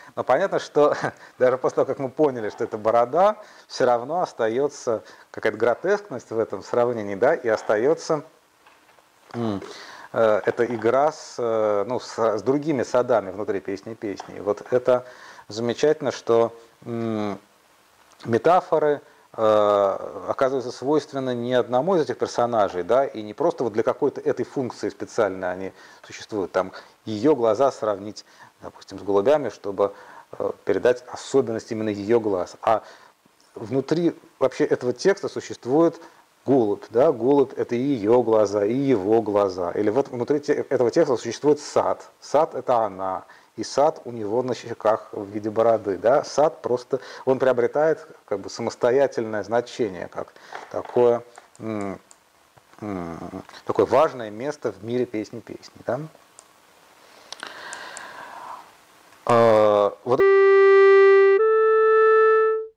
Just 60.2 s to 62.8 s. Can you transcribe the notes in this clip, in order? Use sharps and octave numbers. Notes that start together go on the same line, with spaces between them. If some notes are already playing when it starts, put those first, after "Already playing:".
Already playing: G4
A4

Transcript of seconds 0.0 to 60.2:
но понятно, что даже после того, как мы поняли, что это борода, все равно остается какая-то гротескность в этом сравнении, да, и остается э, эта игра с, э, ну, с, с другими садами внутри песни песни. Вот это замечательно, что метафоры э, оказываются свойственны не одному из этих персонажей, да, и не просто вот для какой-то этой функции специально они существуют. Там ее глаза сравнить, допустим, с голубями, чтобы э, передать особенность именно ее глаз. А внутри вообще этого текста существует голубь, да, голубь это и ее глаза, и его глаза. Или вот внутри этого текста существует сад. Сад это она и сад у него на щеках в виде бороды. Да? Сад просто, он приобретает как бы самостоятельное значение, как такое, такое важное место в мире песни песни. Да? А, вот